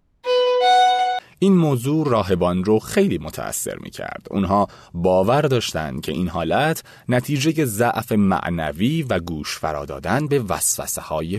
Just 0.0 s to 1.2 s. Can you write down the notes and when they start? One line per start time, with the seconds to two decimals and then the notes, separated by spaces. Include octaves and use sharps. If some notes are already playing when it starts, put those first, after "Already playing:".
0.25 B4
0.61 F#5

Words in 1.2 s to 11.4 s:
این موضوع راهبان رو خیلی متأثر می کرد. اونها باور داشتند که این حالت نتیجه ضعف معنوی و گوش فرادادن به وسوسه های